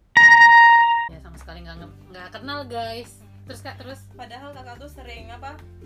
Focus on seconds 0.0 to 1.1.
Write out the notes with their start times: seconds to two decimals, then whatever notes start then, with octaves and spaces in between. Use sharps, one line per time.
0.17 A#5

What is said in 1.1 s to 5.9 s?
Ya sama sekali nggak nggak kenal guys terus kak terus? Padahal kakak tuh sering apa